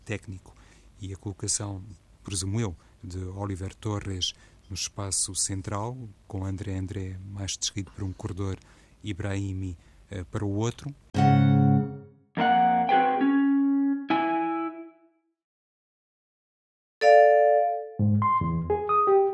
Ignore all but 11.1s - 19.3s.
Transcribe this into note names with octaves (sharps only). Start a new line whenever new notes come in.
G#2 C#3 F#5
F2 A#3 E4 F#5
C4 F#4 G#4 B4 G5
C#4
E4 G#5
A4 D5 F5
G#2
C6
E2
G#4
D#6
G4